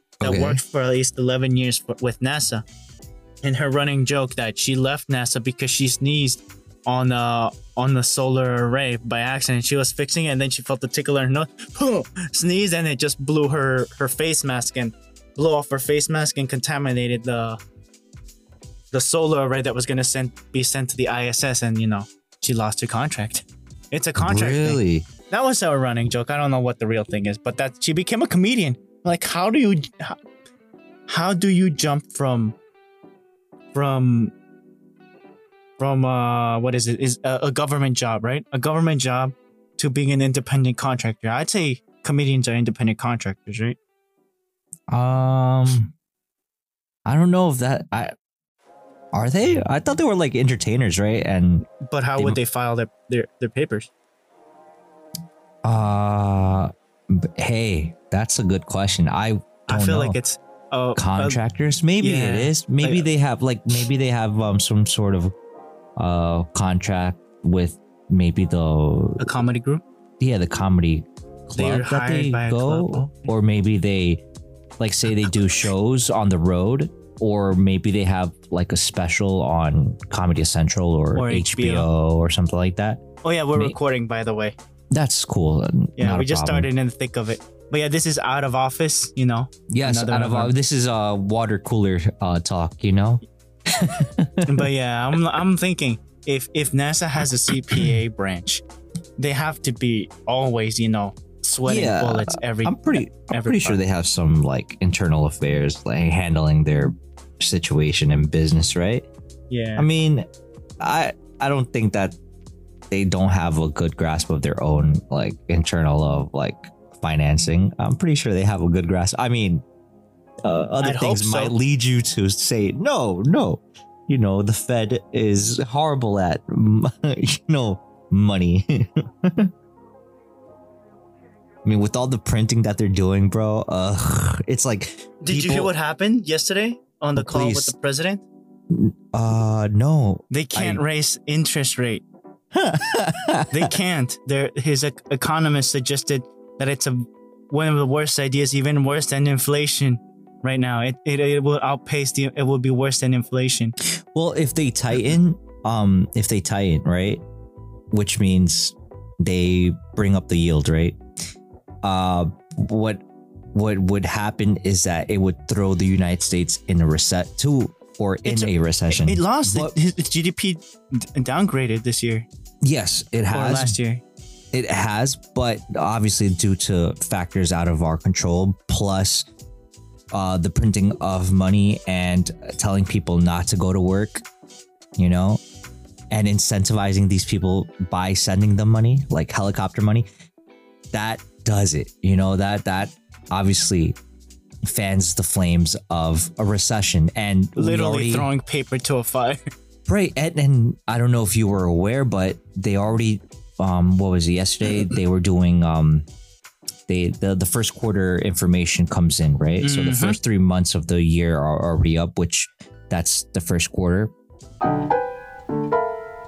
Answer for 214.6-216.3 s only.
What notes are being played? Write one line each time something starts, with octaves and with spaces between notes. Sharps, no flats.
B1 D3 D#5 F#5 G5 D#6
B4 C5 G5 G#5
D3 A3
A4 A#4 E5 F5 A5 B5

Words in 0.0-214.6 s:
that Okay. worked for at least 11 years for, with NASA and her running joke that she left NASA because she sneezed on uh on the solar array by accident she was fixing it and then she felt the tickle in her nose sneezed and it just blew her her face mask and blew off her face mask and contaminated the the solar array that was going to send be sent to the ISS and you know she lost her contract it's a contract thing. That was a running joke. I don't know what the real thing is but that she became a comedian. Like how do you how, how do you jump from from from uh what is it? Is a, a government job right? A government job to being an independent contractor. I'd say comedians are independent contractors right? Um, I don't know if that I are they. I thought they were like entertainers, right? And but how They- would they file their their, their papers uh, hey, that's a good question. I don't i feel know. like it's uh, contractors. Maybe yeah. it is. Maybe Like- they have like maybe they have um some sort of uh contract with maybe the a comedy group yeah the comedy club that they go club. or maybe they like say they do shows on the road or maybe they have like a special on comedy central or, Or HBO. HBO. or something like that oh yeah we're May- recording by the way that's cool yeah Not we just problem. started in the thick of it but yeah this is out of office you know yes out of this is uh water cooler uh talk you know but yeah, I'm I'm thinking if if NASA has a CPA branch, they have to be always, you know, sweating Yeah, bullets every. i'm pretty i'm every pretty sure they have some like internal affairs like handling their situation in business right yeah. I mean, I I don't think that they don't have a good grasp of their own like internal of like financing. I'm pretty sure they have a good grasp. I mean, uh, other I'd things so. might lead you to say no, no. You know, the Fed is horrible at you know money. I mean, with all the printing that they're doing, bro, uh, it's like Did you hear what happened yesterday on the Oh, call with the president? uh no. They can't I- raise interest rate. They can't. Their his ec- economist suggested that it's a one of the worst ideas, even worse than inflation. Right now, it, it, it will outpace the. It will be worse than inflation. Well, if they tighten, um, if they tighten, right, which means they bring up the yield, right? Uh, what what would happen is that it would throw the United States in a reset to or in It's a- a, recession. It lost. But- It, its GDP downgraded this year yes, it or has. last year. It has, but obviously due to factors out of our control, plus uh, the printing of money and telling people not to go to work, you know, and incentivizing these people by sending them money, like helicopter money, that does it. You know that that obviously fans the flames of a recession, and literally already- throwing paper to a fire. Right, and, and I don't know if you were aware, but they already, um, what was it yesterday? they were doing, um, they the the first quarter information comes in, right? So the Mhm. first three months of the year are already up, which that's the first quarter.